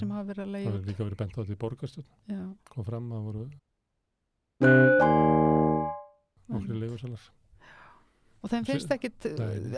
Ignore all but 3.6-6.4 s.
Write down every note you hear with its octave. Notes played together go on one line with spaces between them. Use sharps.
C3 D4 C5 F#6
D#2 D5 G#5 C6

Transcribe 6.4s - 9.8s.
nokkri leigusalar. Og þeim finnst ekkit Nei.